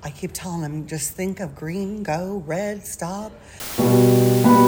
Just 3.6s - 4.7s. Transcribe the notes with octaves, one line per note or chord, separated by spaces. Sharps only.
B2 G3 B3
B2 G3 B3 B5